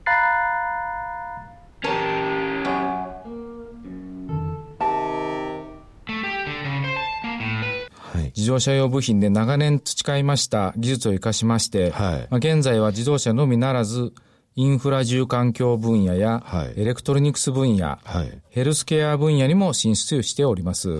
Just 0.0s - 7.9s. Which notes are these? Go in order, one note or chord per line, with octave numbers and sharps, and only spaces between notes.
F5 A#5 B5 F#6 A6 C7
C#4 G4 A#4 A5
F#2
A#3
F#2
F2 D3 D#3 A4
C3 D#3 A5
A3
G4
D3
C#3
C5
A5
A#3
A2
B4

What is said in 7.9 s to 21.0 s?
はい、自動車用部品で長年培いました技術を活かしまして、はい、まあ、現在は自動車のみならず、インフラ住環境分野や、はい、エレクトロニクス分野、はい、ヘルスケア分野にも進出しております。